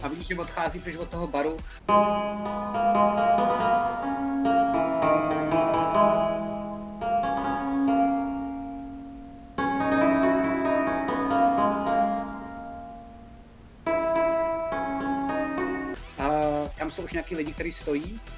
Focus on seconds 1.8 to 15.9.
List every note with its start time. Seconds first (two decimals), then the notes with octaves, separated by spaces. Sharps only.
1.89 G#3
2.45 B3
2.74 A#3
2.95 G#3
3.17 A#3
3.38 B3
3.50 B3
3.60 A#3
4.02 C#4
4.45 A#3
4.74 E3
5.02 D#3
5.31 D#3
5.51 E3
5.74 E3
5.94 G#3
7.01 A#3
7.23 C#4
7.37 B3
7.44 C#4
7.88 A#3
9.58 C#4
9.80 D#4
9.92 D#4
10.01 E4
10.23 F#4
10.44 E4
10.65 D#4
10.87 C#4
11.08 B3
11.30 A#3
11.58 G#3
11.86 A#3
13.86 E4
14.16 E4
14.72 C#4
15.00 C#4
15.29 D#4
15.58 F#4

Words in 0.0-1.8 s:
A vidíš, že odchází pryč od toho baru,